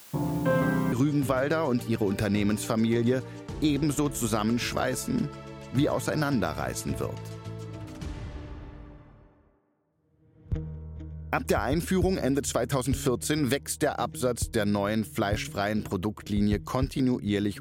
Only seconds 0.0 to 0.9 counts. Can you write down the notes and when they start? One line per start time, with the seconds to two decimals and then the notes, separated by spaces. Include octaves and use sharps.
0.13 E1 D2 C3 F3
0.45 E1 D2 C3 F3 C4 C5
0.61 G3 G4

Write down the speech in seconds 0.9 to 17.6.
Rügenwalder und ihre Unternehmensfamilie ebenso zusammenschweißen wie auseinanderreißen wird. Ab der Einführung Ende 2014 wächst der Absatz der neuen fleischfreien Produktlinie kontinuierlich